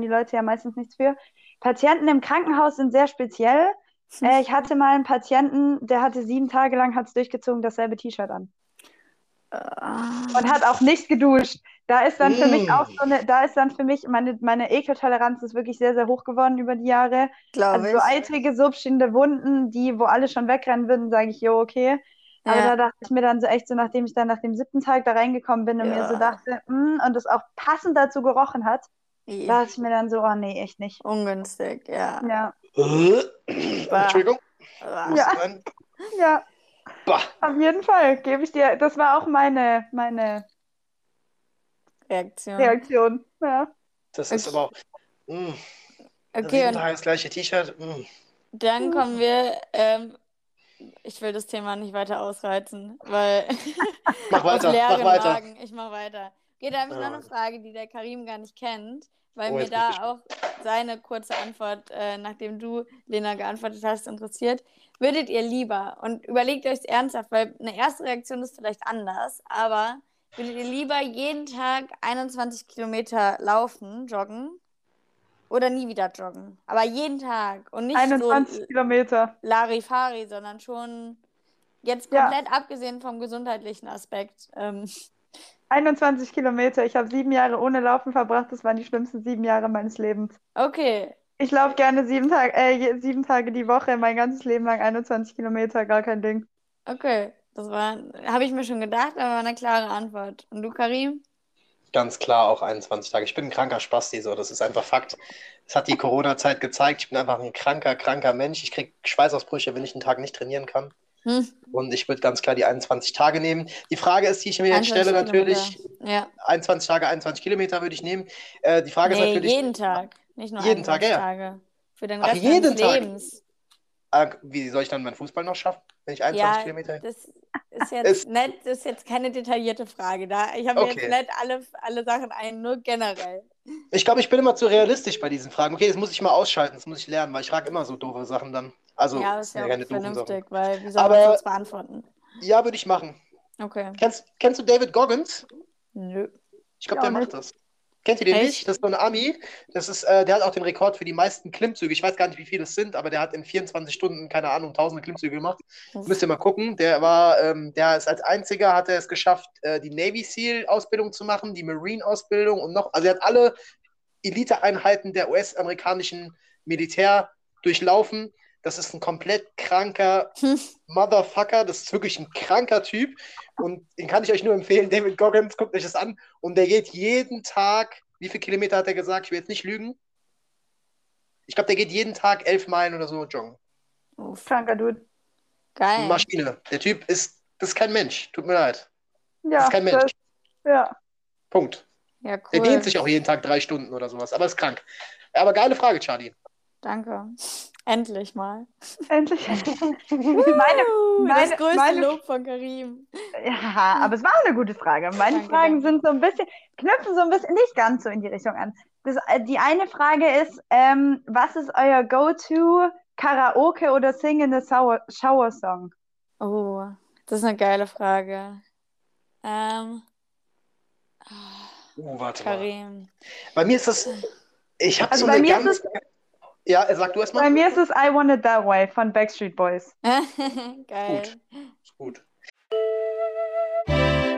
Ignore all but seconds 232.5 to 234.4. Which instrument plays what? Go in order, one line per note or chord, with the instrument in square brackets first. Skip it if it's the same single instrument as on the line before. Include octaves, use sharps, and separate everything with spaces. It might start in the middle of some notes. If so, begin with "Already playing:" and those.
[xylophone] A4 [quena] E5
[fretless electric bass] D2 [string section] C4 E4 G4 [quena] D5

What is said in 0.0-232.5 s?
die Leute ja meistens nichts für. Patienten im Krankenhaus sind sehr speziell. Äh, ich hatte mal einen Patienten, der hatte sieben Tage lang, hat es durchgezogen, dasselbe T-Shirt an. Und hat auch nicht geduscht. Da ist dann für mich mm. auch so eine, da ist dann für mich, meine, meine Ekeltoleranz ist wirklich sehr, sehr hoch geworden über die Jahre. Glaube also so eitrige, subschende Wunden, die, wo alle schon wegrennen würden, sage ich, jo, okay. Aber ja. da dachte ich mir dann so echt so, nachdem ich dann nach dem siebten Tag da reingekommen bin und ja. mir so dachte, mm, und es auch passend dazu gerochen hat, ja. dachte ich mir dann so, oh nee, echt nicht. Ungünstig, ja. Ja. Entschuldigung. Ja. ja. Bah. Auf jeden Fall gebe ich dir. Das war auch meine, meine Reaktion. Reaktion. Ja. Das ist aber auch. Mh. Okay. Jeden Tag das gleiche T-Shirt. Dann kommen wir. Ähm, ich will das Thema nicht weiter ausreizen, weil. mach weiter, mach weiter. Magen. Ich mach weiter. Okay, da habe ich noch eine Frage, die der Karim gar nicht kennt, weil oh, mir da auch seine kurze Antwort, äh, nachdem du, Lena, geantwortet hast, interessiert. Würdet ihr lieber, und überlegt euch ernsthaft, weil eine erste Reaktion ist vielleicht anders, aber würdet ihr lieber jeden Tag 21 Kilometer laufen, joggen oder nie wieder joggen? Aber jeden Tag und nicht 21 so Kilometer. Larifari, sondern schon jetzt komplett ja. abgesehen vom gesundheitlichen Aspekt. Ähm, 21 Kilometer. Ich habe sieben Jahre ohne Laufen verbracht. Das waren die schlimmsten sieben Jahre meines Lebens. Okay, ich laufe gerne sieben, Tag, äh, sieben Tage die Woche, mein ganzes Leben lang 21 Kilometer, gar kein Ding. Okay, das war, habe ich mir schon gedacht, aber war eine klare Antwort. Und du, Karim? Ganz klar auch 21 Tage. Ich bin ein kranker Spasti, so, das ist einfach Fakt. Das hat die Corona-Zeit gezeigt. Ich bin einfach ein kranker, kranker Mensch. Ich kriege Schweißausbrüche, wenn ich einen Tag nicht trainieren kann. Hm. Und ich würde ganz klar die 21 Tage nehmen. Die Frage ist, die ich mir jetzt stelle, natürlich: ja. 21 Tage, 21 Kilometer würde ich nehmen. Äh, die Frage nee, ist natürlich. Jeden Tag. Nicht nur jeden Tag, ja. Tage. Für den Rest Ach, jeden Tag. Lebens. Ah, wie soll ich dann meinen Fußball noch schaffen, wenn ich 21 ja, Kilometer? Das ist jetzt ist, nicht, das ist jetzt keine detaillierte Frage. Da ich habe okay. jetzt nicht alle, alle Sachen ein, nur generell. Ich glaube, ich bin immer zu realistisch bei diesen Fragen. Okay, das muss ich mal ausschalten, das muss ich lernen, weil ich frage immer so doofe Sachen dann. Also, ja, das ist ja doofen vernünftig, weil wie soll Aber- man sonst beantworten? Ja, würde ich machen. Okay. Kennst, kennst du David Goggins? Nö. Ich glaube, Ja, der nicht. macht das. Kennt ihr den Echt? nicht? Das ist so ein Ami. Das ist, äh, der hat auch den Rekord für die meisten Klimmzüge. Ich weiß gar nicht, wie viele es sind, aber der hat in 24 Stunden, keine Ahnung, tausende Klimmzüge gemacht. Müsst ihr mal gucken. Der war, ähm, der ist als einziger, hat er es geschafft, äh, die Navy SEAL-Ausbildung zu machen, die Marine-Ausbildung und noch, also er hat alle Eliteeinheiten der US-amerikanischen Militär durchlaufen. Das ist ein komplett kranker Motherfucker. Das ist wirklich ein kranker Typ. Und den kann ich euch nur empfehlen. David Goggins, guckt euch das an. Und der geht jeden Tag, wie viele Kilometer hat er gesagt? Ich will jetzt nicht lügen. Ich glaube, der geht jeden Tag elf Meilen oder so joggen. Uff. Kranker Dude. Geil. Maschine. Der Typ ist, das ist kein Mensch. Tut mir leid. Ja, Das ist kein Mensch. ja. Punkt. Ja, Der cool. dehnt sich auch jeden Tag drei Stunden oder sowas. Aber ist krank. Aber geile Frage, Charlie. Danke. Endlich mal. Endlich. meine, meine- das größte meine- Lob von Karim. ja, aber es war eine gute Frage. Meine Danke, Fragen danke. sind so ein bisschen, knüpfen so ein bisschen nicht ganz so in die Richtung an. Das, äh, die eine Frage ist, ähm, was ist euer Go-To Karaoke oder Sing in the Shower, Song? Oh, das ist eine geile Frage. Ähm, Oh, warte mal. Karim. Bei mir ist das. Ich habe Also so bei eine mir ist ganz. Ja, sag du erst mal. Bei mir ist es I Want It That Way von Backstreet Boys. Geil. Ist gut.